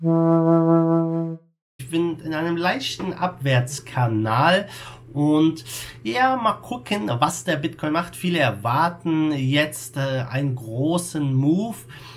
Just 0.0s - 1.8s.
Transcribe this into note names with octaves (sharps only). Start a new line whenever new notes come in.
E3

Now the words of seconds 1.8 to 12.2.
Ich bin in einem leichten Abwärtskanal und ja, mal gucken, was der Bitcoin macht. Viele erwarten jetzt äh, einen großen Move.